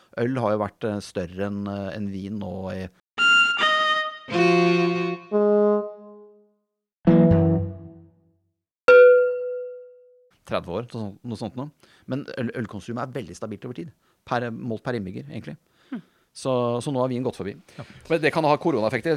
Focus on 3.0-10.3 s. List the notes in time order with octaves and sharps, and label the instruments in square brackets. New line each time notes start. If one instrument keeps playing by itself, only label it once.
[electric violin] F6
D#5
[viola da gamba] F3 F4 F#4
[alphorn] G#3
[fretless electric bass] E3 [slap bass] F#3 G3 A#3
[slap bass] F#2
[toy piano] B4